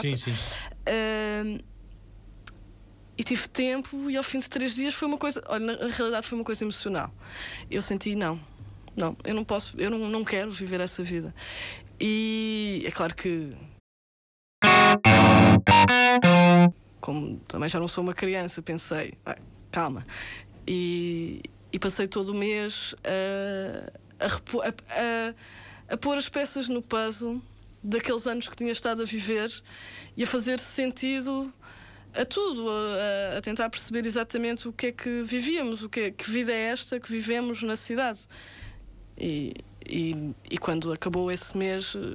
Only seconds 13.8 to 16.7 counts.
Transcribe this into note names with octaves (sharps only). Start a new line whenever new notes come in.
G#3 F#4
F#2 A2
G2 A#5
B3
F3